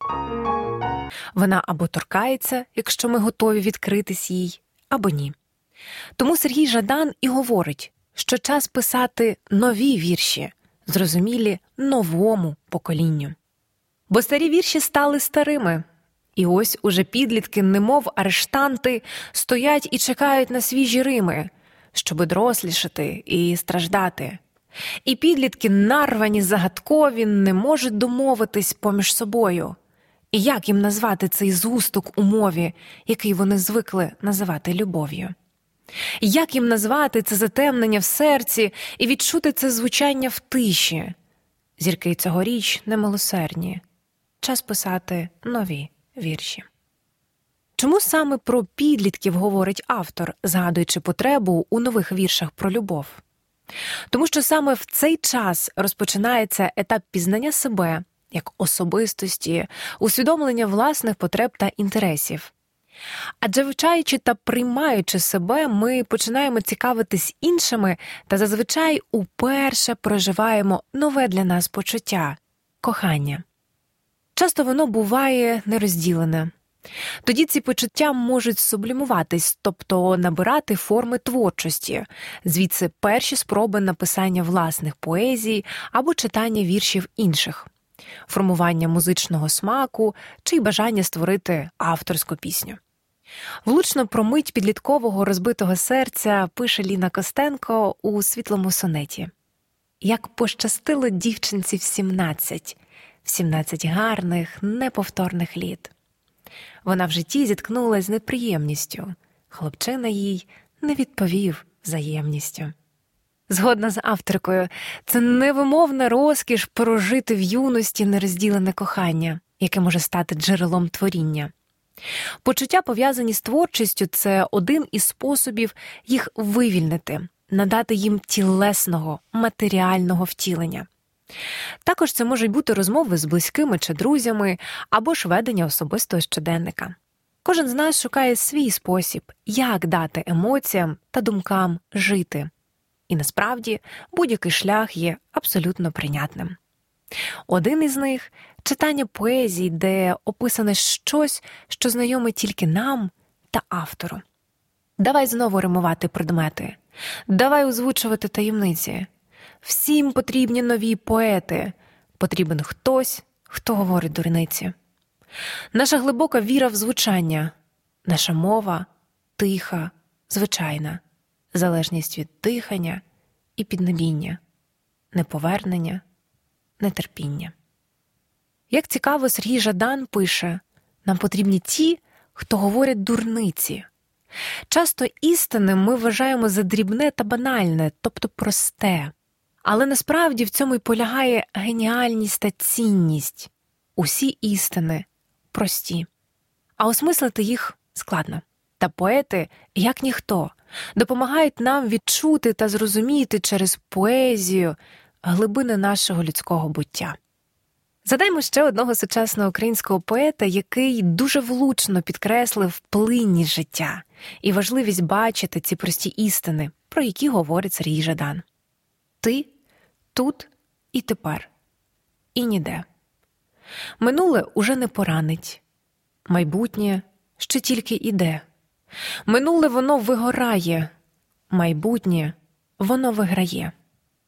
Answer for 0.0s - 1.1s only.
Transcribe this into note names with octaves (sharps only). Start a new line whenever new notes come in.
C#6
C#2 A#5 D#6
A#3
G#3 G#5 C#6
A#2
C#2 F#5 A#5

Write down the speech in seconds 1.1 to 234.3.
вона або торкається, якщо ми готові відкритись їй, або ні. Тому Сергій Жадан і говорить, що час писати нові вірші, зрозумілі новому поколінню. Бо старі вірші стали старими, і ось уже підлітки, немов арештанти, стоять і чекають на свіжі Рими, щоби дорослішати і страждати. І підлітки, нарвані, загадкові, не можуть домовитись поміж собою. І як їм назвати цей згусток у мові, який вони звикли називати любов'ю? Як їм назвати це затемнення в серці і відчути це звучання в тиші? Зірки цьогоріч немилосердні. Час писати нові вірші. Чому саме про підлітків говорить автор, згадуючи потребу у нових віршах про любов? Тому що саме в цей час розпочинається етап пізнання себе як особистості, усвідомлення власних потреб та інтересів. Адже вивчаючи та приймаючи себе, ми починаємо цікавитись іншими та зазвичай уперше проживаємо нове для нас почуття кохання. Часто воно буває нерозділене. Тоді ці почуття можуть сублімуватись, тобто набирати форми творчості, звідси перші спроби написання власних поезій або читання віршів інших, формування музичного смаку чи бажання створити авторську пісню. Влучно про мить підліткового розбитого серця пише Ліна Костенко у світлому сонеті. Як пощастило дівчинці в сімнадцять, в сімнадцять гарних, неповторних літ. Вона в житті зіткнулася з неприємністю, хлопчина їй не відповів взаємністю. Згодна з авторкою, це невимовна розкіш прожити в юності нерозділене кохання, яке може стати джерелом творіння. Почуття, пов'язані з творчістю, це один із способів їх вивільнити, надати їм тілесного, матеріального втілення. Також це можуть бути розмови з близькими чи друзями або ж ведення особистого щоденника. Кожен з нас шукає свій спосіб, як дати емоціям та думкам жити. І насправді будь-який шлях є абсолютно прийнятним. Один із них читання поезії, де описане щось, що знайоме тільки нам та автору. Давай знову римувати предмети, давай озвучувати таємниці. Всім потрібні нові поети, потрібен хтось, хто говорить дурниці. Наша глибока віра в звучання, наша мова тиха, звичайна, залежність від дихання і піднебіння, неповернення, нетерпіння. Як цікаво, Сергій Жадан пише нам потрібні ті, хто говорять дурниці. Часто істини ми вважаємо за дрібне та банальне, тобто просте. Але насправді в цьому й полягає геніальність та цінність. Усі істини прості, а осмислити їх складно. Та поети, як ніхто, допомагають нам відчути та зрозуміти через поезію глибини нашого людського буття. Задаймо ще одного сучасного українського поета, який дуже влучно підкреслив плинність життя і важливість бачити ці прості істини, про які говорить Сергій Жадан. Ти тут і тепер, і ніде. Минуле уже не поранить, майбутнє ще тільки іде. Минуле воно вигорає, майбутнє воно виграє.